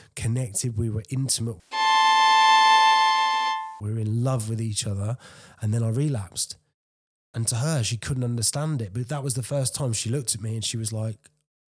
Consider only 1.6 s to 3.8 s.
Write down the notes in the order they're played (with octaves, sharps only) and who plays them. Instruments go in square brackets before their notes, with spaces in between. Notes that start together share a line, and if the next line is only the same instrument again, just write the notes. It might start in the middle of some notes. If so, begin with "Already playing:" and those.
[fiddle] A5 C6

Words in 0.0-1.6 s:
connected. We were intimate.